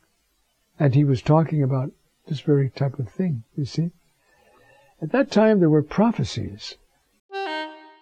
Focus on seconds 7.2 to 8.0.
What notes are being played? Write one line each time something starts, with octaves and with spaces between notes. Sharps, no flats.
G4
D#4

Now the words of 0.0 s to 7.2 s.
And he was talking about this very type of thing, you see. At that time, there were prophecies